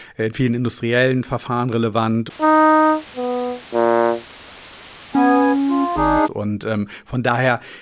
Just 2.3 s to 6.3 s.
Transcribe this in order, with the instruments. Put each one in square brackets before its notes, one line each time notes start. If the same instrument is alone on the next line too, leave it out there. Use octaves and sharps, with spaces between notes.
[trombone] D#4
B3
A#2
[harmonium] B3 G#5 [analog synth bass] C#4
[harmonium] F4
[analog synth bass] G#1 [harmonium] D4 D#4 G#4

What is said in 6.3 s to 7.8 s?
Und ähm, von daher,